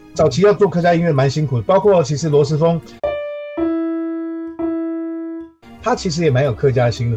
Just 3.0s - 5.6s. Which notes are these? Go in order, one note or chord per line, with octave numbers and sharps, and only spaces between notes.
D5
E4
E4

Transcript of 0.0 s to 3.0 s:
早期要做客家音乐蛮辛苦的，包括其实罗时丰，